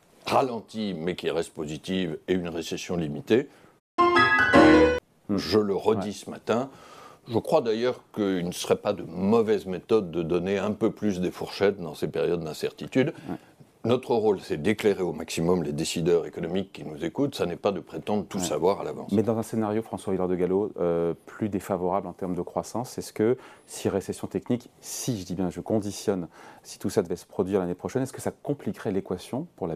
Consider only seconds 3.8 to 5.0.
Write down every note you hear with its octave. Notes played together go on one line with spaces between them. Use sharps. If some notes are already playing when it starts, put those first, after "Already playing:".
F4 C6
A5 D#6 G#6 B6
F#6
D#2 D#4 F4 C#5 C6 B6
B4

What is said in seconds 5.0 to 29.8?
Je le redis ce matin. Je crois d'ailleurs qu'il ne serait pas de mauvaise méthode de donner un peu plus des fourchettes dans ces périodes d'incertitude. Notre rôle, c'est d'éclairer au maximum les décideurs économiques qui nous écoutent. Ça n'est pas de prétendre tout savoir à l'avance. Mais dans un scénario, François Villard de Gallo, euh, plus défavorable en termes de croissance, est-ce que si récession technique, si je dis bien, je conditionne, si tout ça devait se produire l'année prochaine, est-ce que ça compliquerait l'équation pour la